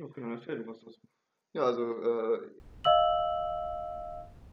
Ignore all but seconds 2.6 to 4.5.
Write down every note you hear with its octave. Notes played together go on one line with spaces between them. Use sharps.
D#5 F5 E6 F#7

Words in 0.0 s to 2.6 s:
Okay, du was. was. Ja, also, äh,